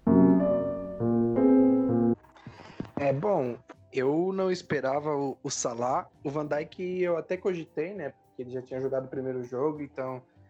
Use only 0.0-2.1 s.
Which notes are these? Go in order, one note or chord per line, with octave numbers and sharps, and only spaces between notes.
F#2 C3 F#3
D5
A#2
B3 C4 G#4
A#2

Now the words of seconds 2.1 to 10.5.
É bom, eu não esperava o, o Salah, o Van Dijk eu até cogitei, né, porque ele já tinha jogado o primeiro jogo, então